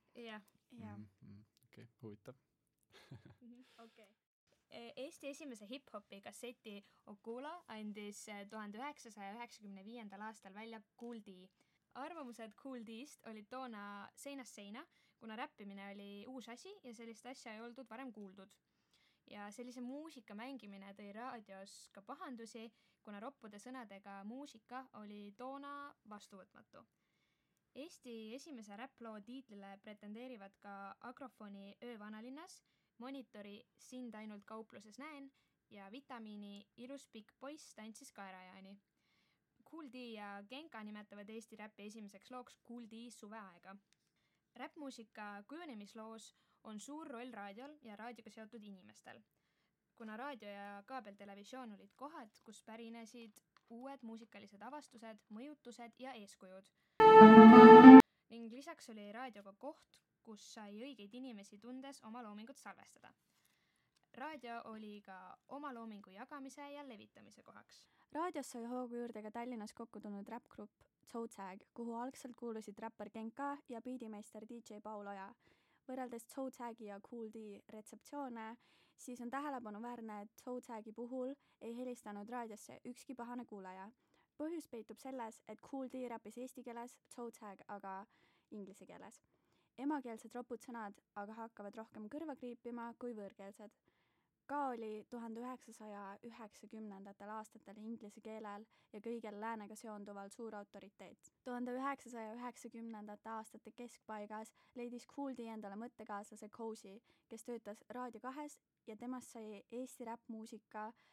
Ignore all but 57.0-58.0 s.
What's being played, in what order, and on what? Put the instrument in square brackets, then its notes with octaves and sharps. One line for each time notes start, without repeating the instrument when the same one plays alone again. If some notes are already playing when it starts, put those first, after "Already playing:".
Already playing: [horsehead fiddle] A4
[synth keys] A3
A#3
[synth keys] B3 [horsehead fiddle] A4
[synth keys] C4